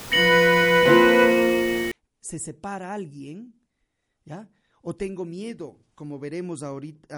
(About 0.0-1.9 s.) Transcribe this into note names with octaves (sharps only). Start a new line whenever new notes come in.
F3 B4 A#6 C#7 F#7
F3 A#3 C4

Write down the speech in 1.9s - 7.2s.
se separa alguien, ¿ya? O tengo miedo, como veremos ahorita,